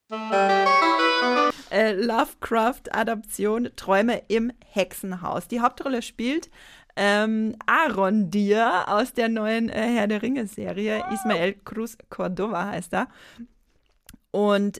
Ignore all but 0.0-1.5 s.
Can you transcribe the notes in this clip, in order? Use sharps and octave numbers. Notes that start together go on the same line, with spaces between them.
A3
G3
G4
C#5
E4
B4
B3
D4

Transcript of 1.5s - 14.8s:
Äh, Lovecraft-Adaption Träume im Hexenhaus. Die Hauptrolle spielt ähm, Aaron Dir aus der neuen äh, Herr der Ringe-Serie. Ismael Cruz Cordova heißt er. Und